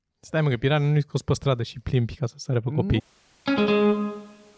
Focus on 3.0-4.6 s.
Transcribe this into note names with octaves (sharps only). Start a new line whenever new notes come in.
C#4
G#3
G#3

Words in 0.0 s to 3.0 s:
Stai mă, că piranul nu-i scos pe stradă și plimbi ca să sare pe copii.